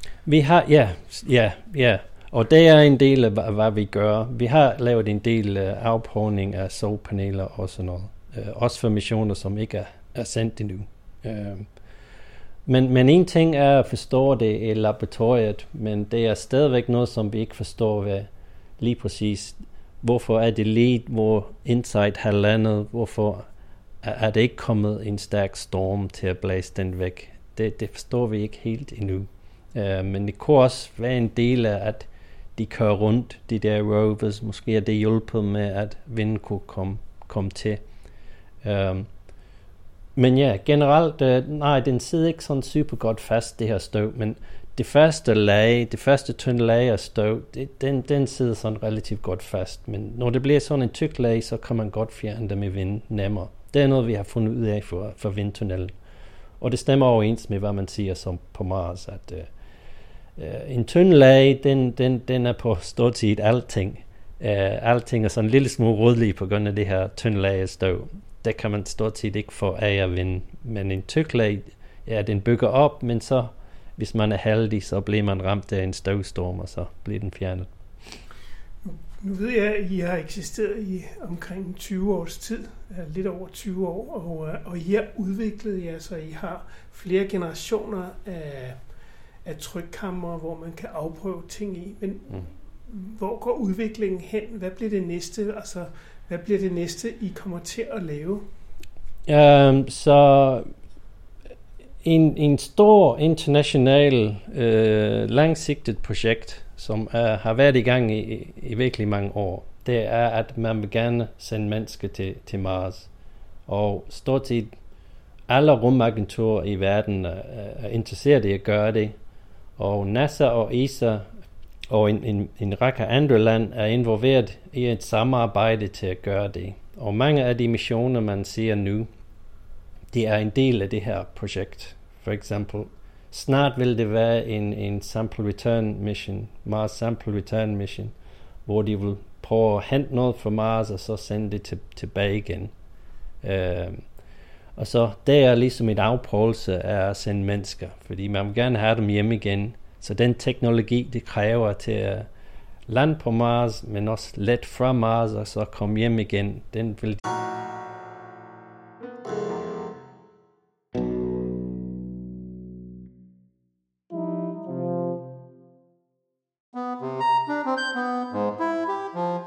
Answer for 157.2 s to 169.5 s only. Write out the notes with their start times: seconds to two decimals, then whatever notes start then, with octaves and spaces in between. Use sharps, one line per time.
157.24 A#1 A2 D#4 F#4 A#5 C#6
159.00 A#3 B3
159.25 C2 F2 G#2
159.49 E2
160.95 B1 B2
164.12 F3 G3 D#4 E4
164.67 C3 F3
166.75 B3
167.01 C3
167.20 A#5
167.48 D4
167.65 C4
167.77 G6
167.95 B3
168.32 G#2
168.59 E4
168.88 G4
169.14 F3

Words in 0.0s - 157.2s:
Vi har, ja, ja, ja. Og det er en del af, hvad vi gør. Vi har lavet en del uh, afprøvning af solpaneler og sådan noget. Uh, også for missioner, som ikke er, er sendt endnu. Uh, men, men en ting er at forstå det i laboratoriet, men det er stadigvæk noget, som vi ikke forstår ved lige præcis hvorfor er det lige, hvor Insight har landet, hvorfor er det ikke kommet en stærk storm til at blæse den væk. Det, det forstår vi ikke helt endnu. Uh, men det kunne også være en del af, at de kører rundt, de der rovers. Måske er det hjulpet med, at vinden kunne komme, komme til. Uh, men ja, generelt, øh, nej, den sidder ikke sådan super godt fast, det her støv, men det første lag, det første tynde lag af støv, det, den, den sidder sådan relativt godt fast. Men når det bliver sådan en tyk lag, så kan man godt fjerne det med vind nemmere. Det er noget, vi har fundet ud af for, for vindtunnelen. Og det stemmer overens med, hvad man siger som på Mars, at øh, øh en tynd lag, den, den, den er på stort set alting. Uh, alting er sådan en lille smule rødlig på grund af det her tynde lag af støv. Det kan man stort set ikke få af at vinde. Men en tyk lag, ja, den bygger op, men så hvis man er heldig, så bliver man ramt af en støvstorm, og så bliver den fjernet. Nu ved jeg, at I har eksisteret i omkring 20 års tid, lidt over 20 år, og, øh, og I har udviklet jer, så I har flere generationer af, af trykkammer, hvor man kan afprøve ting i. Men mm. hvor går udviklingen hen? Hvad bliver det næste? Altså, hvad bliver det næste, I kommer til at lave? Um, så en, en stor international øh, langsigtet projekt, som er, har været i gang i, i virkelig mange år, det er, at man vil gerne sende mennesker til, til Mars. Og stort set alle rumagenturer i verden er, er interesseret i at gøre det. Og NASA og ESA og en, en, en række andre land er involveret i et samarbejde til at gøre det. Og mange af de missioner, man ser nu, det er en del af det her projekt. For eksempel, snart vil det være en, en sample return mission, Mars sample return mission, hvor de vil prøve at hente noget fra Mars, og så sende det til, tilbage igen. Uh, og så det er ligesom et afprøvelse af at sende mennesker, fordi man vil gerne have dem hjem igen. Så den teknologi, det kræver til at lande på Mars, men også let fra Mars, og så komme hjem igen, den vil